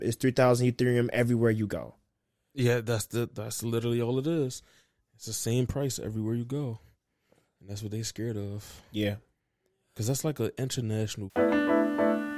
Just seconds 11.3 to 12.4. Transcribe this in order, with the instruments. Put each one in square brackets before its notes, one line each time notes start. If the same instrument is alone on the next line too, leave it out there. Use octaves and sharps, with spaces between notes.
[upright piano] A3 E4 B4 D5 [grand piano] B3
[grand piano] D4
[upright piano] A3 E4 B4 D5
A3 E4 B4 D5